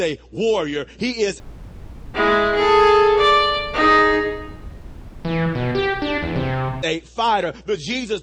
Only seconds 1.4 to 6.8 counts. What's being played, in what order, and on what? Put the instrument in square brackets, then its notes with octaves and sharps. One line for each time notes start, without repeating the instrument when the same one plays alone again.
[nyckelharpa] G#3 E4
G#4 A4
D5
D#4 G#4
[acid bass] E3
B2
G4
D4
E2
C3